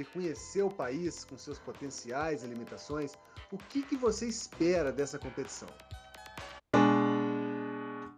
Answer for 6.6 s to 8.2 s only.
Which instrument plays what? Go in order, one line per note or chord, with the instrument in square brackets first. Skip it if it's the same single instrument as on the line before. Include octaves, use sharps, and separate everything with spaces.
[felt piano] B2 G#3 D4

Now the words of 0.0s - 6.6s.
e conhecer o país com seus potenciais e limitações, o que, que você espera dessa competição?